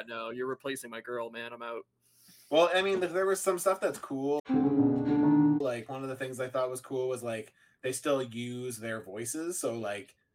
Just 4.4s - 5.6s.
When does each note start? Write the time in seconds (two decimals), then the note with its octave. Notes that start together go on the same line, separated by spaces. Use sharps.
4.49 D3 C4
4.63 C#3 C#4
4.78 B2 D4
5.08 D3
5.23 D#3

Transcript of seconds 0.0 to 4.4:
no, you're replacing my girl, man. I'm out. Well, I mean, there was some stuff that's cool.